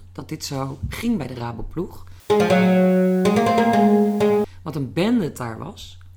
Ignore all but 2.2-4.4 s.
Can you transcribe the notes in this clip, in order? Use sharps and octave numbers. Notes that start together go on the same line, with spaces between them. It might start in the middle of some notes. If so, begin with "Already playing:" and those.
G#3
F3
F#3
G#3
A#3
C4
A#3
G#3
G#3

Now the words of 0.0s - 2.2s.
Dat dit zo ging bij de Raboploeg?